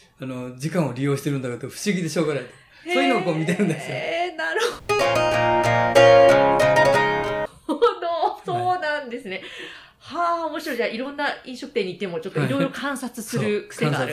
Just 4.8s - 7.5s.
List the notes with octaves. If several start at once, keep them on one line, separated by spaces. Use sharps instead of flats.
G#4
A#2 F3 A#3 C#4 F4
D#4
A#2 F3 A#3
A#2 F3 A#3
A#2 F3 A#3 C#4 F4
C#3 F3 G#3
C#3 F3 G#3 D#4
D#4
C#4
C#3 F3 G#3 D#4
C#3 F3 G#3